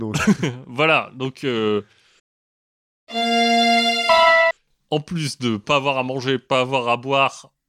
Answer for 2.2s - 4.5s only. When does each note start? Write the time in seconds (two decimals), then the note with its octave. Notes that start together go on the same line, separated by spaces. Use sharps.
3.13 A#3 F5
4.09 E5 B5